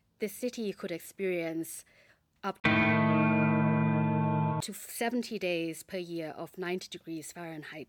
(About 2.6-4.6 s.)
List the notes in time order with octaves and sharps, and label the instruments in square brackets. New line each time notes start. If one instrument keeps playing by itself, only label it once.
[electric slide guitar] A2 D#3 A3